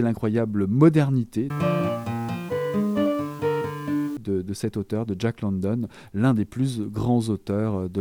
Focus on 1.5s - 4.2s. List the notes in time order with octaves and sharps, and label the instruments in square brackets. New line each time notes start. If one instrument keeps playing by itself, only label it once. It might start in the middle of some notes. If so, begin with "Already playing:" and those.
Already playing: [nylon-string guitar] D3
[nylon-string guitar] F3 [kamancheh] D5
[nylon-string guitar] A#2
A#2
F3
[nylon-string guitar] D3 [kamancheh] B4
[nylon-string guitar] G#3
[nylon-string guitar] D4 [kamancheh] D5
[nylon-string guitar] D3
[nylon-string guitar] D3 [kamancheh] A#4
[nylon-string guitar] D3
D4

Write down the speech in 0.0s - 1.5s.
l'incroyable modernité